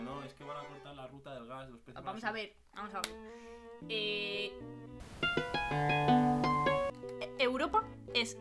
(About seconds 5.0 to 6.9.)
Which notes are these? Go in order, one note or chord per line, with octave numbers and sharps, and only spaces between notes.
F5
B4
G#5
D3
G#5
B3
C6
C#5